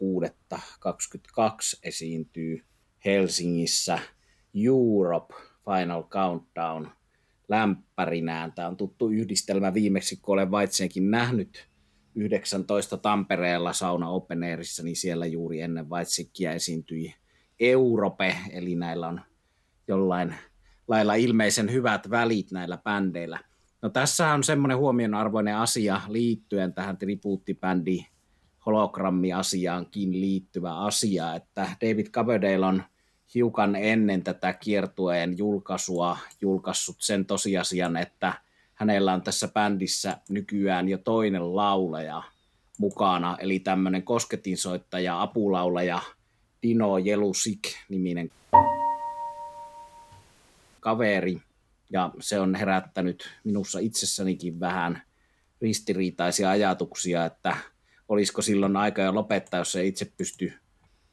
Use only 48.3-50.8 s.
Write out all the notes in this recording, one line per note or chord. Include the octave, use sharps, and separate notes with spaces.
D5 A#5